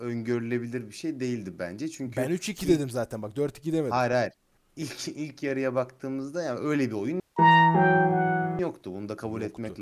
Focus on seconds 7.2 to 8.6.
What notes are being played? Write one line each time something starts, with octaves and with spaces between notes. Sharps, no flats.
E3 A#5
F#3 G5
F#5